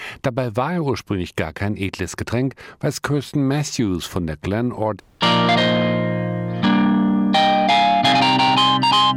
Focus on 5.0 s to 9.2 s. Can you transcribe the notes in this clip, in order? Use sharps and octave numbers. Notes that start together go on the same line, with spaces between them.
A#2 F3 A#3 D#4 A#4 D5
F5
C5 D#5
G3 A#3 D4
D#5 G5
F5 G#5
C3 G3 C4 D#4 F5 G#5
G#5
G5 A#5
G5 A#5
G#5 C6
A#5
G#5 C6